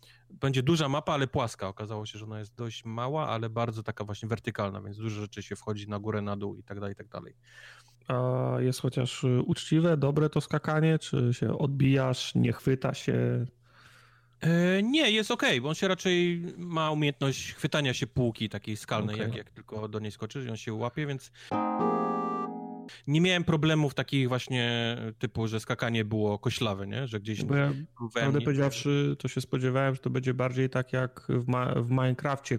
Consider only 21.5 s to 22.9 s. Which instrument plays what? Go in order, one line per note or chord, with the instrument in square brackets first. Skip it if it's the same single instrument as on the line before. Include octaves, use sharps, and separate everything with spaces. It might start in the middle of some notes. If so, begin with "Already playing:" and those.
[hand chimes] A3 F#5 G#5 [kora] C4 D#4
[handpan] F3 A#3 G#4 [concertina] G4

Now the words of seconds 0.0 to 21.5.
Będzie duża mapa, ale płaska. Okazało się, że ona jest dość mała, ale bardzo taka właśnie wertykalna, więc dużo rzeczy się wchodzi na górę, na dół i tak dalej, i tak dalej. A jest chociaż uczciwe, dobre to skakanie? Czy się odbijasz, nie chwyta się? E, nie, jest ok, bo on się raczej ma umiejętność chwytania się półki takiej skalnej, okay. jak, jak tylko do niej skoczysz i on się łapie, więc